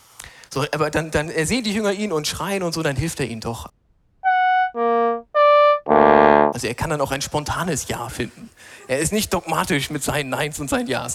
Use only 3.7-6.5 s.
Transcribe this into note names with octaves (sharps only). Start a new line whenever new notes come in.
F#5
A#3
D5
D2 A#3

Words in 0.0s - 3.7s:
So, aber dann, dann sehen die Jünger ihn und schreien und so, dann hilft er ihnen doch.